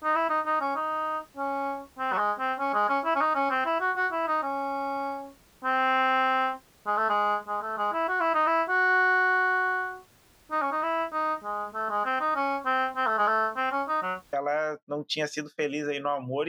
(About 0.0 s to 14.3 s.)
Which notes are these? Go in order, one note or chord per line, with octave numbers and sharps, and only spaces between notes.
D#4
E4
D#4
D#4
C#4
D#4
C#4
C4
F#3
G#3
C4
C#4
G#3
C#4
E4
C#4
D#4
C#4
C4
E4
F#4
F#4
E4
D#4
C#4
C4
G#3
A3
G#3
G#3
A3
G#3
E4
F#4
E4
D#4
E4
F#4
D#4
C#4
D#4
E4
D#4
G#3
A3
G#3
C4
D#4
C#4
C4
C4
A3
G#3
A3
C4
C#4
D#4
F#3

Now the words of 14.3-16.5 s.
ela não tinha sido feliz aí no amor,